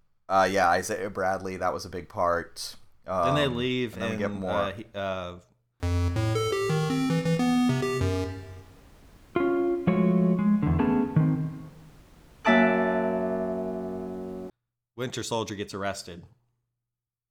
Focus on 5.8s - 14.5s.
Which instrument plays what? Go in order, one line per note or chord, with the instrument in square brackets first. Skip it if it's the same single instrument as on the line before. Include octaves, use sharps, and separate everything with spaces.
[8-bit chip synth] F2
A2
A4
G4
D#3
C4
E3
E3
B3
C3
G4
F#2
[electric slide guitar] C#4 F4
F3 G#3 A3 F#4 C#5
G#3
E2 D3
A3 B3 C#4 G#4 A5
D#3 C4
[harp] F#2 A#3 E5 A5 D6 F#6